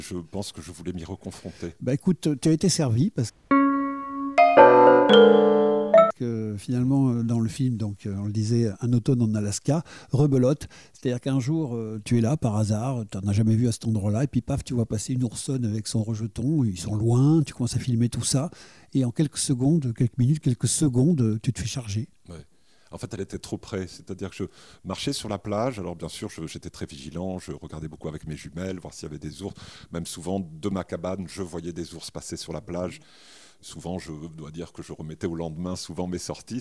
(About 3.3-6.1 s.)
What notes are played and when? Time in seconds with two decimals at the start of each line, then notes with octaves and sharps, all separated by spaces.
3.51 C#4
4.38 D#5 F5
4.57 B2 D4 C5 C#5 A5
4.87 C5
5.09 D3 G#3 A#4 B4
5.94 E5 E6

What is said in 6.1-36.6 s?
que finalement euh, dans le film, donc euh, on le disait, un automne en Alaska, rebelote, c'est-à-dire qu'un jour tu es là par hasard, tu n'en as jamais vu à cet endroit-là, et puis paf, tu vois passer une oursonne avec son rejeton, ils sont loin, tu commences à filmer tout ça, et en quelques secondes, quelques minutes, quelques secondes, tu te fais charger. En fait, elle était trop près. C'est-à-dire que je marchais sur la plage. Alors, bien sûr, j'étais très vigilant. Je regardais beaucoup avec mes jumelles, voir s'il y avait des ours. Même souvent, de ma cabane, je voyais des ours passer sur la plage. Souvent, je dois dire que je remettais au lendemain souvent mes sorties.